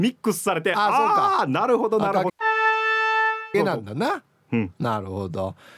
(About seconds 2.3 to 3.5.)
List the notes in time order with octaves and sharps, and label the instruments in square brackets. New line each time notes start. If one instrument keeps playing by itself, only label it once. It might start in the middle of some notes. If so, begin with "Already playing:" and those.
[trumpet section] A4 A5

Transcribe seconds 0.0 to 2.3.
ミックスされてあそうか。あなるほどなるほど。